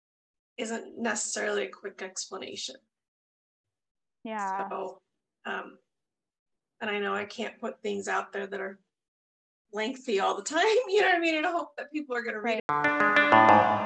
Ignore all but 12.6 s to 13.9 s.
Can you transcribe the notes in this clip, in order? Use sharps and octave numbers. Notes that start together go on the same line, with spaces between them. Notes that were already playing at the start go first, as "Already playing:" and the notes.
D3
D4
G#3
D4
A2
G#2